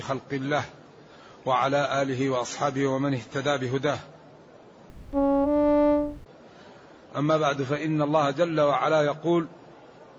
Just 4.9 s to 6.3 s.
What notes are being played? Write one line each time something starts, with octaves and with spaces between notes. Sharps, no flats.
C#4
D4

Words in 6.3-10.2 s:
أما بعد فإن الله جل وعلا يقول